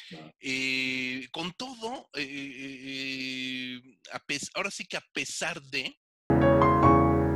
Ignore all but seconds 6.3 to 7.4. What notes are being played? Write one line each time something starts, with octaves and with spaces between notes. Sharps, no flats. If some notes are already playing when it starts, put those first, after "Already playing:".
Already playing: E1 E2 C#3 E3
C#5
C6
E1 E2 C#3 E3 C#6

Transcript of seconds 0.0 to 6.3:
Eh, con todo, eh, eh, ahora sí que a pesar de,